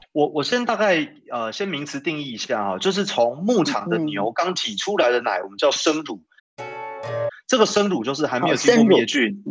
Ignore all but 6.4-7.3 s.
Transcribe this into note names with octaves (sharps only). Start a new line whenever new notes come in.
C#4 F#4 A4
A#2 D#3 G#4